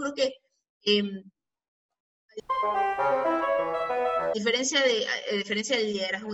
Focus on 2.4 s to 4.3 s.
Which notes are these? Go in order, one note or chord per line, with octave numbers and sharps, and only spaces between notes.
C6
G#3
G4
C#3
C4
E4
C#5
E3
E5
B3
E5
E2